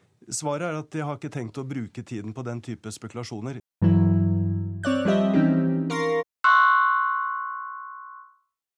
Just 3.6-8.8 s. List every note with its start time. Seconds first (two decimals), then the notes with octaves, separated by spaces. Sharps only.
3.82 G2 E3 F#3 E4
4.83 C4 C#5 D5 F#6
5.05 F3 G3 C4 G4 D#5 E5
5.34 E3 C4 C#4 D#4 G4
5.90 A#4 F5 C6 C#6 A#6
6.44 C6 C#6 E6 F#6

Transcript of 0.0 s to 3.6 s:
Svaret er at jeg har ikke tenkt å bruke tiden på den type spekulasjoner.